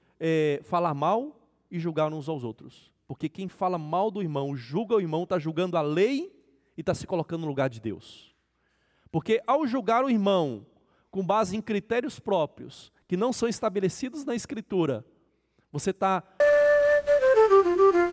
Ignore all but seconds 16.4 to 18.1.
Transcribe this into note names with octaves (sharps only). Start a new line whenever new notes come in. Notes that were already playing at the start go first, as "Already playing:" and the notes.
Already playing: D5
D5
C5
A4
G4
F4
G4
F4